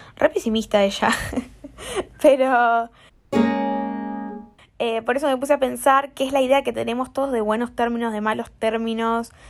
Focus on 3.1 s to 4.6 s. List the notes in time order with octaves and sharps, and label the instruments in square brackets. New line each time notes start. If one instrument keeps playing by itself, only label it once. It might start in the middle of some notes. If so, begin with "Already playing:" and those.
[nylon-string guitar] G#3 A#3 C#4 G#4 C#5